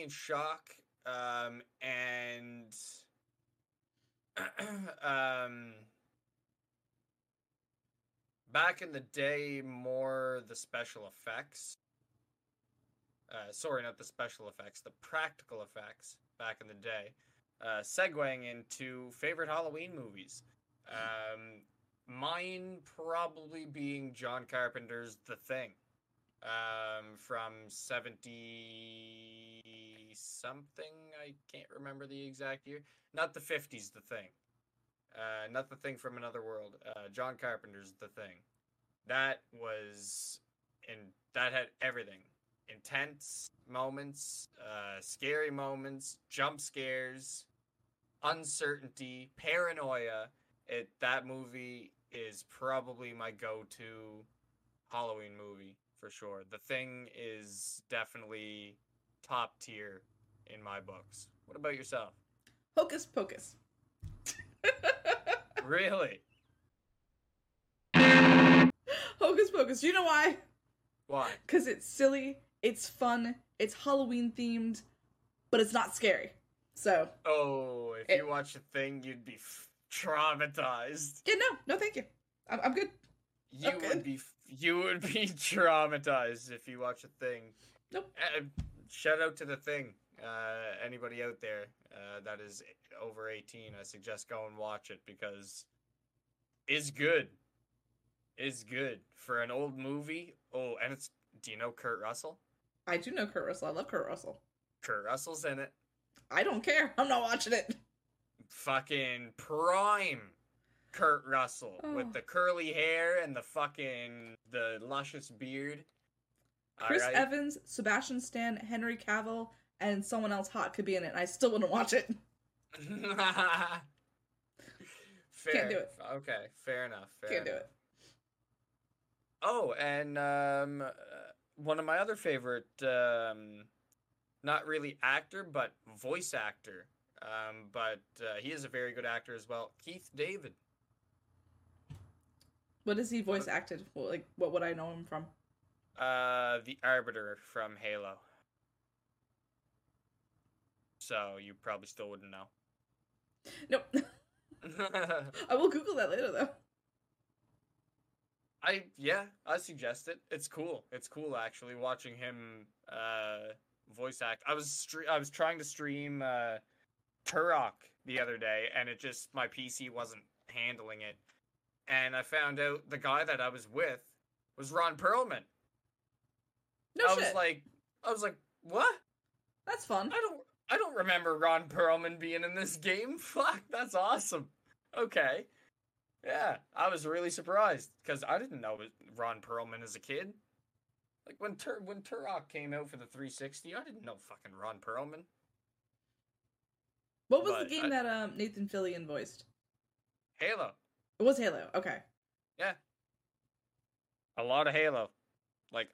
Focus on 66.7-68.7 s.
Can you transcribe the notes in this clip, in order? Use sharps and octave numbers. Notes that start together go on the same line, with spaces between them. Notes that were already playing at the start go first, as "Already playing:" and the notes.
E2 C4